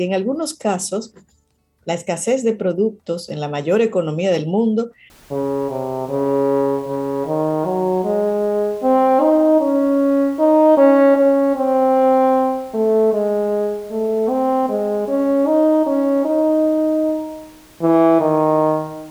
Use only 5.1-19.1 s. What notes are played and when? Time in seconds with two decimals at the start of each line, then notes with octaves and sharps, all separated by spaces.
5.31 C#3
5.70 C3
6.09 C#3
6.87 C#3
7.26 D#3
7.65 F#3
8.04 G#3
8.83 C4
9.21 D#4
9.61 C#4
10.39 D#4
10.77 C#4
11.17 C#4
11.56 C4
12.73 A3
13.13 G#3
13.91 A3
14.30 C4
14.69 G#3
15.08 C#4
15.47 D#4
15.86 C#4
16.25 D#4
17.81 E3
18.20 D#3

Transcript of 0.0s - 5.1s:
Y en algunos casos, la escasez de productos en la mayor economía del mundo